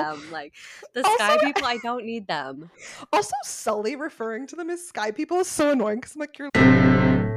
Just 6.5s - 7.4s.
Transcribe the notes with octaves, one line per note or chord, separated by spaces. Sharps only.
D1 A2 C3 C4 B6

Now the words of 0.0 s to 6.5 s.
them like the Also- sky people i don't need them Also, Sully referring to them as sky people is so annoying because I'm like, you're